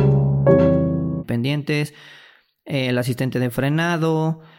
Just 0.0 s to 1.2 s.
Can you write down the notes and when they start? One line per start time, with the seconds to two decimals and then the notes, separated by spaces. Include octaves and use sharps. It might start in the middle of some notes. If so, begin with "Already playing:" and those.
Already playing: C#2 C#3 G3
0.47 F2 E3 G3 C#5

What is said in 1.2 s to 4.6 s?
pendientes, el asistente de frenado,